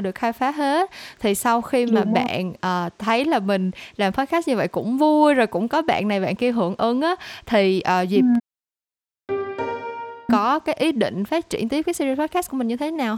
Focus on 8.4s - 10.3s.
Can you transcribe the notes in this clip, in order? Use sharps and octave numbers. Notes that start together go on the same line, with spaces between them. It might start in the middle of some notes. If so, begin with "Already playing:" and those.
G4
A#4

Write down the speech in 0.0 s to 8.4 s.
được khai phá hết. Thì sau khi mà Đúng bạn uh, thấy là mình làm podcast như vậy cũng vui rồi cũng có bạn này bạn kia hưởng ứng á thì uh, dịp ừ.